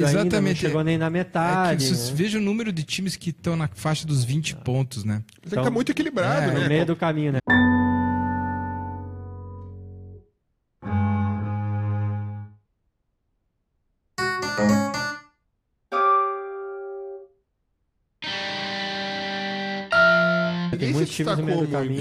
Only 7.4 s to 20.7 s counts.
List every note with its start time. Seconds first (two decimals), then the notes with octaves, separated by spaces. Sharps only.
7.47 F#1 B3 D4 A6
10.81 G2 G#3
11.39 G#2 G#3
14.18 F#4
14.43 D4
14.58 G#2
14.69 C#4
14.94 D4
15.92 G4 C#5 F5 D6 D#6
18.24 G3 D#4
19.92 F3 E5 A#5 F6